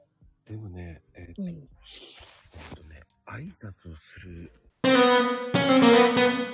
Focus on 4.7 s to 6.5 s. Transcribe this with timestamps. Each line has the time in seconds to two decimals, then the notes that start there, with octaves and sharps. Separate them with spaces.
4.85 C4
4.95 B3
5.55 C#4
5.69 C4
5.82 A#3
5.93 B3
6.17 B3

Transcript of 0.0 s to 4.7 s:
でもね、えーっうん。とね、挨拶をする